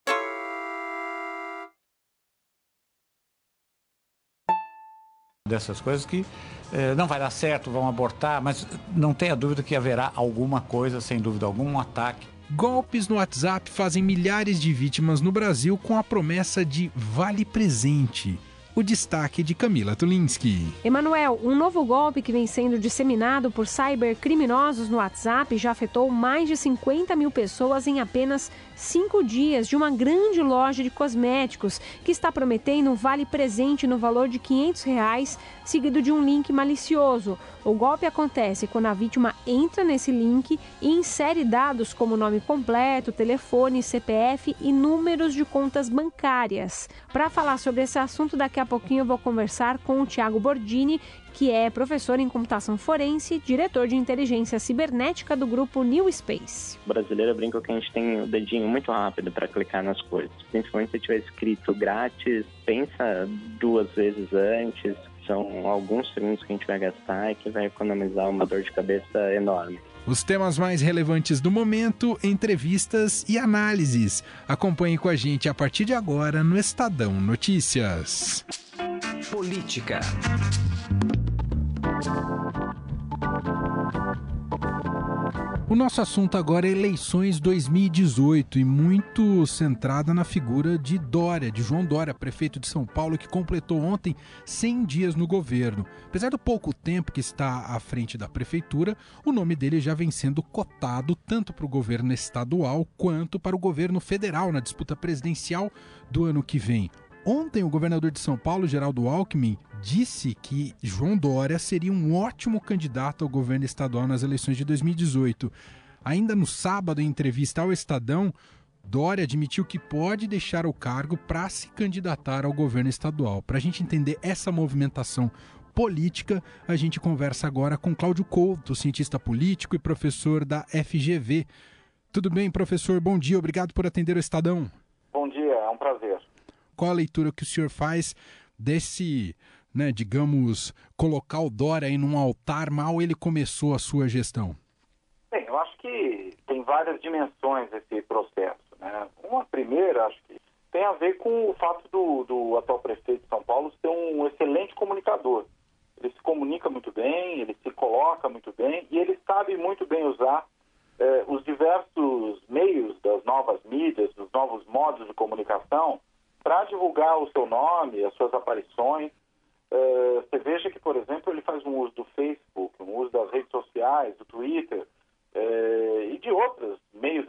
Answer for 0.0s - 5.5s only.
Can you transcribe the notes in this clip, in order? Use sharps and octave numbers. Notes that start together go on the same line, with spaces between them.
E4 F4 G4 A4 C#5 F5
A5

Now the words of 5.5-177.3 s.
dessas coisas que eh, não vai dar certo, vão abortar, mas não tenha dúvida que haverá alguma coisa, sem dúvida algum, um ataque Golpes no WhatsApp fazem milhares de vítimas no Brasil com a promessa de vale presente o destaque de Camila Tulinski. Emanuel, um novo golpe que vem sendo disseminado por cybercriminosos no WhatsApp já afetou mais de 50 mil pessoas em apenas cinco dias de uma grande loja de cosméticos que está prometendo um vale presente no valor de 500 reais, seguido de um link malicioso. O golpe acontece quando a vítima entra nesse link e insere dados como nome completo, telefone, CPF e números de contas bancárias. Para falar sobre esse assunto, daqui a pouquinho eu vou conversar com o Tiago Bordini, que é professor em computação forense, diretor de inteligência cibernética do grupo New Space. O brasileiro brinca que a gente tem o dedinho muito rápido para clicar nas coisas. Principalmente se tiver escrito grátis, pensa duas vezes antes. São alguns segundos que a gente vai gastar e que vai economizar uma dor de cabeça enorme. Os temas mais relevantes do momento, entrevistas e análises. Acompanhe com a gente a partir de agora no Estadão Notícias. Política. O nosso assunto agora é eleições 2018 e muito centrada na figura de Dória, de João Dória, prefeito de São Paulo, que completou ontem 100 dias no governo. Apesar do pouco tempo que está à frente da prefeitura, o nome dele já vem sendo cotado tanto para o governo estadual quanto para o governo federal na disputa presidencial do ano que vem. Ontem, o governador de São Paulo, Geraldo Alckmin, disse que João Dória seria um ótimo candidato ao governo estadual nas eleições de 2018. Ainda no sábado, em entrevista ao Estadão, Dória admitiu que pode deixar o cargo para se candidatar ao governo estadual. Para a gente entender essa movimentação política, a gente conversa agora com Cláudio Couto, cientista político e professor da FGV. Tudo bem, professor? Bom dia, obrigado por atender o Estadão. Bom dia, é um prazer. Qual a leitura que o senhor faz desse, né, digamos, colocar o Dória aí num altar mal ele começou a sua gestão? Bem, eu acho que tem várias dimensões esse processo. Né? Uma primeira, acho que tem a ver com o fato do, do atual prefeito de São Paulo ser um excelente comunicador. Ele se comunica muito bem, ele se coloca muito bem e ele sabe muito bem usar eh, os diversos meios das novas mídias, dos novos modos de comunicação para divulgar o seu nome, as suas aparições. Eh, você veja que, por exemplo, ele faz um uso do Facebook, um uso das redes sociais, do Twitter eh, e de outros meios